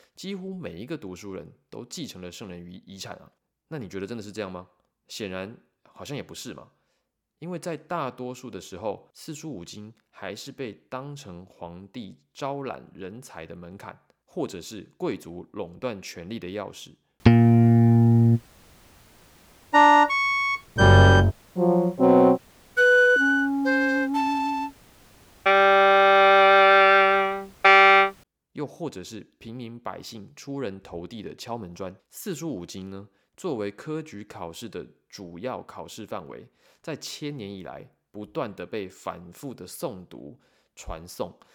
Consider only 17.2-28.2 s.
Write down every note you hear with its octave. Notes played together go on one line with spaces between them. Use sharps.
A#2
D4 A#5
C#6
F#1 F#2 G3 G6
F3 F#3
B2 F#3 C4
B4 F#6
C#4
C5
A5
G3
G3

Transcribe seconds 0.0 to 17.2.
几乎每一个读书人都继承了圣人遗遗产啊？那你觉得真的是这样吗？显然好像也不是嘛，因为在大多数的时候，四书五经还是被当成皇帝招揽人才的门槛，或者是贵族垄断权力的钥匙。